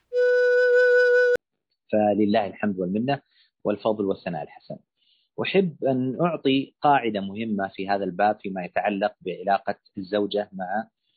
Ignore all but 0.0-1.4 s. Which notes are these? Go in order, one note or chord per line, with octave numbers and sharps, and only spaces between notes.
B4